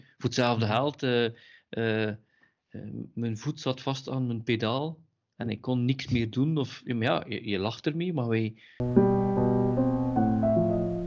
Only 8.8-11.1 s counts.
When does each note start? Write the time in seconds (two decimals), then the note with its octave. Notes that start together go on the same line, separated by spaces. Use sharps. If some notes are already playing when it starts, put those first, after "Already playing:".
Already playing: B2
8.96 G3
9.37 B2
9.77 C4
10.16 A2 F#5
10.43 E5
10.56 F3
10.70 D#5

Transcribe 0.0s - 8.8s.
Voor hetzelfde geld, uh, uh, mijn voet zat vast aan mijn pedaal en ik kon niks meer doen. Of, ja, je, je lacht ermee, maar wij